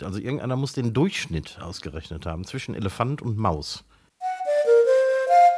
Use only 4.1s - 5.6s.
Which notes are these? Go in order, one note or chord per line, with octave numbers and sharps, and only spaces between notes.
F#5
D5
A#4
C5
F5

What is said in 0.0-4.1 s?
Also irgendeiner muss den Durchschnitt ausgerechnet haben zwischen Elefant und Maus.